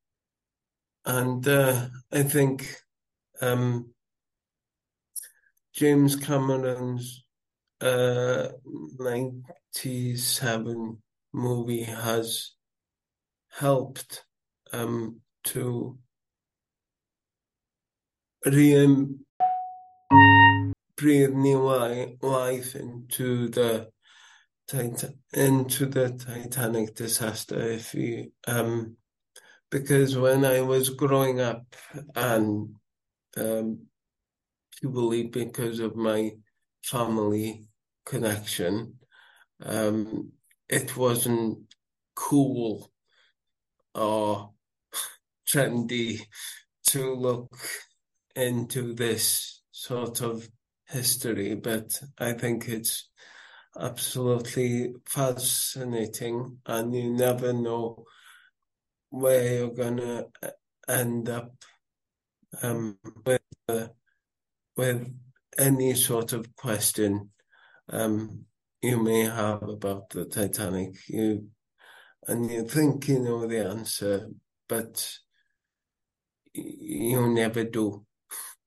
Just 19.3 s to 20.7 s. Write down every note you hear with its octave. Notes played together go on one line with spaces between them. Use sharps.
F#5
G#2 D3 C#4 A#5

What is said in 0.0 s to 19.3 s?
and uh, I think um, James Cameron's uh, 97 movie has helped um, to re